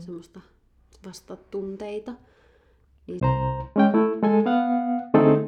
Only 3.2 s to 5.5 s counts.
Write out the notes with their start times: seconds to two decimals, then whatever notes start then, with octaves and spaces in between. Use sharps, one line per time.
3.21 C2 C5 A#5
3.76 G#3 C#4 G5
3.94 A3 E4
4.23 G#3 A4 G#5
4.46 B3 F5 F#5
5.14 D3 A3 C4 D#4 G#4 A4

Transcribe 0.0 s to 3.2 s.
semmoista vasta tunteita, niin